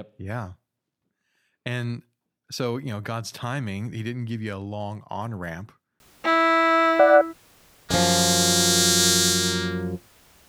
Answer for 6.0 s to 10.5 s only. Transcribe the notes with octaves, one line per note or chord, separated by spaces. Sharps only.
E4
D5 F#5
F#2 F3 A#3